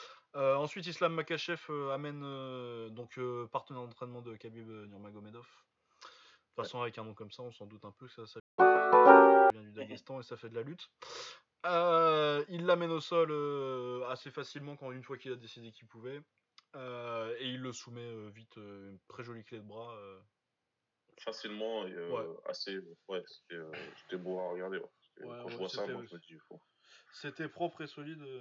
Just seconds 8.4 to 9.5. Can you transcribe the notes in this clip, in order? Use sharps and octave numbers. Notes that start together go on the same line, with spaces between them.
A3 F#4 D5 D#6
E5
A3 B4 A5
C#4 G4 A#4 A#5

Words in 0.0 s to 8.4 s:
ensuite, Islam Makachev amène donc partenaire d'entraînement de Khabib Nurmagomedov. De toute façon, avec un nom comme ça, on s'en doute un peu que ça,